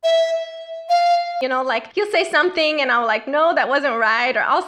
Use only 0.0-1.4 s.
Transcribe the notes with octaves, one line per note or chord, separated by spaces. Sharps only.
E5
F5